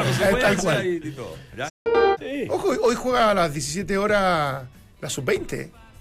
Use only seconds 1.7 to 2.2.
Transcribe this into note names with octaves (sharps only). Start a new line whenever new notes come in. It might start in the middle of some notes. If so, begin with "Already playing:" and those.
A#4
G4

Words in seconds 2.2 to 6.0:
Sí. Ojo, hoy juega a las 17 horas la sub-20.